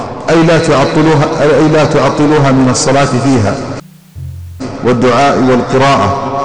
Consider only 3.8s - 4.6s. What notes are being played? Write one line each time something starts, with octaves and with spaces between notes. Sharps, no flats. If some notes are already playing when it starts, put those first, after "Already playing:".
Already playing: D#3 F#3
F2 C3